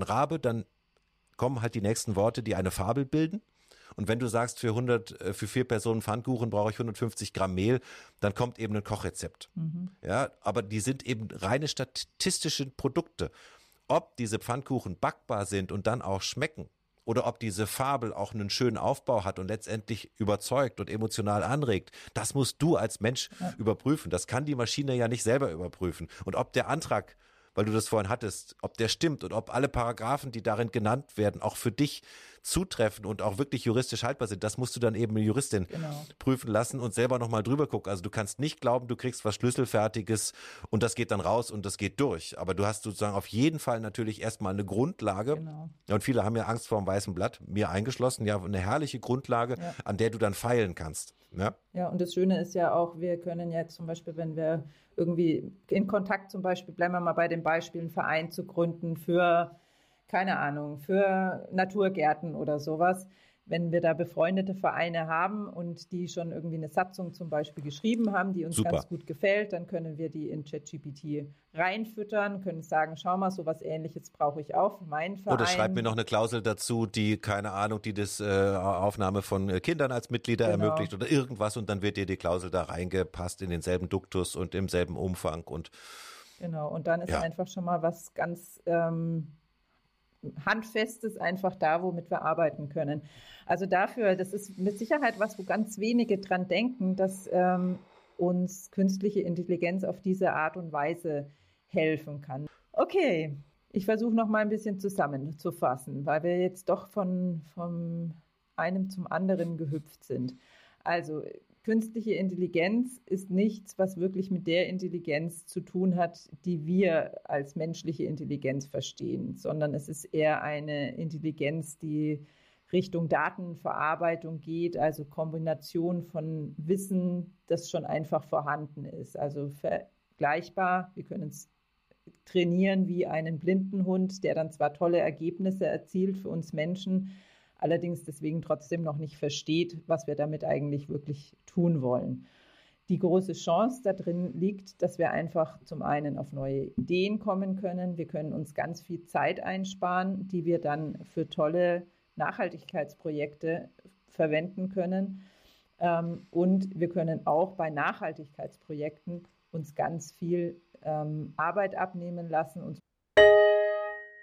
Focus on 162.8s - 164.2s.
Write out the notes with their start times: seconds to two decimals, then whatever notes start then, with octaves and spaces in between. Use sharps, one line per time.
163.17 G#4 D#5 A#6 F#7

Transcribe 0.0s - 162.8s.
Rabe, dann kommen halt die nächsten Worte, die eine Fabel bilden. Und wenn du sagst, für 100, äh, für vier Personen Pfannkuchen brauche ich 150 Gramm Mehl, dann kommt eben ein Kochrezept. Mhm. Ja, aber die sind eben reine statistische Produkte. Ob diese Pfannkuchen backbar sind und dann auch schmecken, oder ob diese Fabel auch einen schönen Aufbau hat und letztendlich überzeugt und emotional anregt, das musst du als Mensch ja. überprüfen. Das kann die Maschine ja nicht selber überprüfen. Und ob der Antrag weil du das vorhin hattest, ob der stimmt und ob alle Paragraphen, die darin genannt werden, auch für dich zutreffen und auch wirklich juristisch haltbar sind, das musst du dann eben eine Juristin genau. prüfen lassen und selber nochmal drüber gucken. Also du kannst nicht glauben, du kriegst was Schlüsselfertiges und das geht dann raus und das geht durch. Aber du hast sozusagen auf jeden Fall natürlich erstmal eine Grundlage. Genau. Und viele haben ja Angst vor dem weißen Blatt, mir eingeschlossen, ja, eine herrliche Grundlage, ja. an der du dann feilen kannst. Ja. ja, und das Schöne ist ja auch, wir können jetzt zum Beispiel, wenn wir irgendwie in Kontakt zum Beispiel, bleiben wir mal bei den Beispielen, Verein zu gründen für keine Ahnung, für Naturgärten oder sowas. Wenn wir da befreundete Vereine haben und die schon irgendwie eine Satzung zum Beispiel geschrieben haben, die uns Super. ganz gut gefällt, dann können wir die in ChatGPT reinfüttern, können sagen, schau mal, sowas ähnliches brauche ich auch für meinen Verein. Oder schreib mir noch eine Klausel dazu, die, keine Ahnung, die das äh, Aufnahme von Kindern als Mitglieder genau. ermöglicht oder irgendwas und dann wird dir die Klausel da reingepasst in denselben Duktus und im selben Umfang und Genau, und dann ist ja. einfach schon mal was ganz ähm, Handfestes einfach da, womit wir arbeiten können. Also dafür, das ist mit Sicherheit was, wo ganz wenige dran denken, dass ähm, uns künstliche Intelligenz auf diese Art und Weise helfen kann. Okay, ich versuche noch mal ein bisschen zusammenzufassen, weil wir jetzt doch von, von einem zum anderen gehüpft sind. Also künstliche Intelligenz ist nichts, was wirklich mit der Intelligenz zu tun hat, die wir als menschliche Intelligenz verstehen, sondern es ist eher eine Intelligenz, die Richtung Datenverarbeitung geht, also Kombination von Wissen, das schon einfach vorhanden ist. Also vergleichbar, wir können es trainieren wie einen blinden Hund, der dann zwar tolle Ergebnisse erzielt für uns Menschen, allerdings deswegen trotzdem noch nicht versteht, was wir damit eigentlich wirklich tun wollen. Die große Chance da drin liegt, dass wir einfach zum einen auf neue Ideen kommen können. Wir können uns ganz viel Zeit einsparen, die wir dann für tolle Nachhaltigkeitsprojekte verwenden können. Ähm, und wir können auch bei Nachhaltigkeitsprojekten uns ganz viel ähm, Arbeit abnehmen lassen, uns